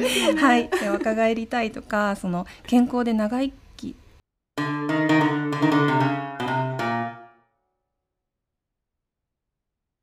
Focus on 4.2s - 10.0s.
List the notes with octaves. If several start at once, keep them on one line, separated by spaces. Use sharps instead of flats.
D3
D#3
D#3
D3
D3
D#3
D3
C3
C#3
B2
C3
A#2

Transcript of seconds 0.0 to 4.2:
はい、 で 若返りたいとかその健康で長生き